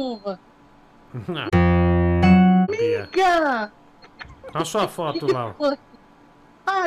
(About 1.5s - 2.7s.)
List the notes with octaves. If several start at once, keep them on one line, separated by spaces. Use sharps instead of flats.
F2
F#3 F#5 E7